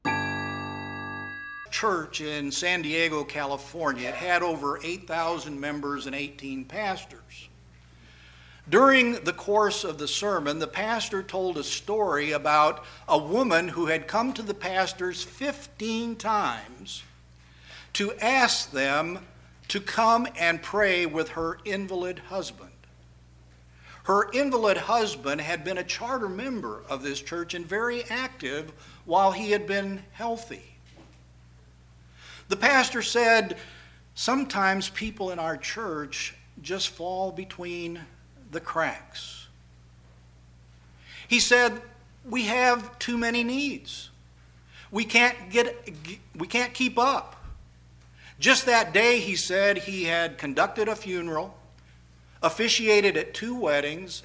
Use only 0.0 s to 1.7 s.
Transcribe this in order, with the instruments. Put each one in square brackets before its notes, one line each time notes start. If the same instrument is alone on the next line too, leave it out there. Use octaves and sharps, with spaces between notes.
[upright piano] G1 A5 D7 [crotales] D6 G#6 B6